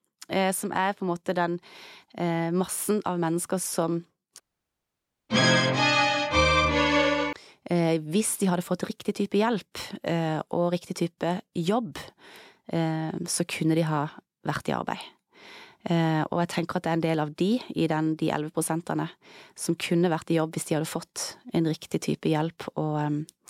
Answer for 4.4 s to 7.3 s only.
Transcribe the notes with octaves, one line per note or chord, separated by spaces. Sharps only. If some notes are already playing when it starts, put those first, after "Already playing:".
A2 C3 F3 D#4 C5 G#6
D4 D#5 G#5
D#2 D#4 C5 D6
D4 B4 C#5